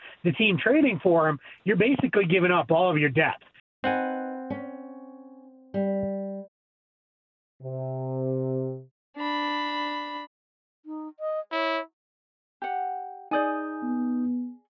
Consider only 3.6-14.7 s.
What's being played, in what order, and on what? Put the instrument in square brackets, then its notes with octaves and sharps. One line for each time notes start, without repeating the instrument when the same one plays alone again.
[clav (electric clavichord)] C4 F#5 G#5 [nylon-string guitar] D#4 B4
[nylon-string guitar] C#4
G3
[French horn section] C3
[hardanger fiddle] D4 B5
[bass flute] D#4
D#5
[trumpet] E4 [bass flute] C#5
[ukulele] G4 F#5
[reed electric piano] D#4 D#6 G6 [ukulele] G#4 D5 G#5
[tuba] B3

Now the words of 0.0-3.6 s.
the team trading for him, you're basically giving up all of your depth